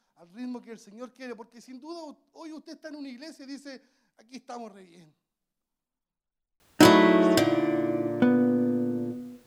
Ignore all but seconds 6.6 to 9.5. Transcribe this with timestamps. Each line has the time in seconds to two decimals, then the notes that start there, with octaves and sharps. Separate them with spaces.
6.80 F#3 G#3 A3 D#4 E4 D5
7.37 A#2 D3
8.22 B3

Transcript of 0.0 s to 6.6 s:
al ritmo que el Señor quiere, porque sin duda hoy usted está en una iglesia y dice, aquí estamos re bien.